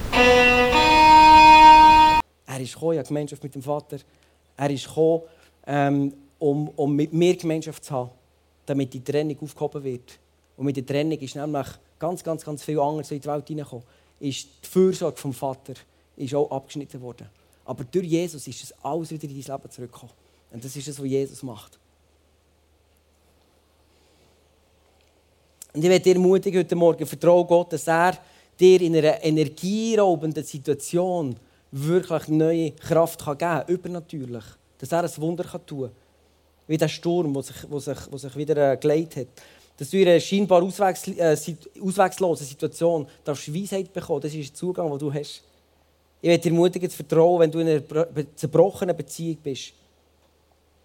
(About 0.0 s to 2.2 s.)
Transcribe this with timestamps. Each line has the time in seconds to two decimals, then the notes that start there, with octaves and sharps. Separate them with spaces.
0.12 B3
0.72 D#4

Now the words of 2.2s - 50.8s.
Er ist gekommen, ja, Gemeinschaft mit dem Vater. Er ist gekommen, ähm, um, um mit mir Gemeinschaft zu haben, damit die Trennung aufgehoben wird. Und mit der Trennung ist nämlich ganz, ganz, ganz viel anderes in die Welt hineingekommen. Ist die Fürsorge vom Vater ist auch abgeschnitten worden. Aber durch Jesus ist es alles wieder in dein Leben zurückgekommen. Und das ist es, was Jesus macht. Und ich werde dir ermutigen, heute Morgen, vertraue Gott, dass er dir in einer energieraubenden Situation wirklich neue Kraft geben kann, übernatürlich. Dass er ein Wunder tun kann. Wie der Sturm, der sich, wo sich, wo sich wieder äh, geleitet hat. Dass du in einer scheinbar auswegs, äh, auswegslosen Situation darfst Weisheit bekommen Das ist der Zugang, den du hast. Ich werde dir ermutigen, zu vertrauen, wenn du in einer zerbrochenen Beziehung bist.